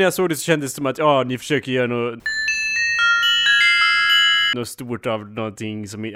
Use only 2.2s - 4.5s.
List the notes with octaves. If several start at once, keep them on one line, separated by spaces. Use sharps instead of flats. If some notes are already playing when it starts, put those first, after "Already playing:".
A6
E7
A#6
F6
F#7
G#6
C7
E6
F#7